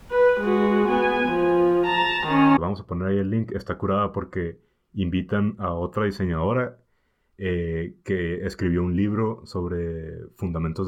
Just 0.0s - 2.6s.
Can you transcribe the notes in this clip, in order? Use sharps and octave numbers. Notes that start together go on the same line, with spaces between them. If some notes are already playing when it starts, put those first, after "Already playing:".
B4
G#3 F#4
B3 G#5
F3
A5 A#5
D#3 C#4